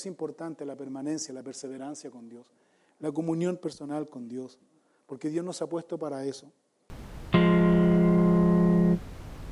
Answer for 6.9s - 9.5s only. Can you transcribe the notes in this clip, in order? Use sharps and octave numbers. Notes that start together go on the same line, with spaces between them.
F3 G#3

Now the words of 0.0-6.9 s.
es importante la permanencia, la perseverancia con Dios, la comunión personal con Dios, porque Dios nos ha puesto para eso.